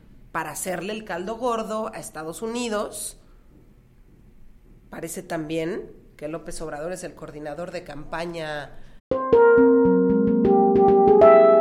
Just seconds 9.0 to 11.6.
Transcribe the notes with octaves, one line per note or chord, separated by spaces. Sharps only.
C5
A#4
C4
F#3
G#3
A#3
G4
G4
G4
G#4
E5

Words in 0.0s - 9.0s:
para hacerle el caldo gordo a Estados Unidos. Parece también que López Obrador es el coordinador de campaña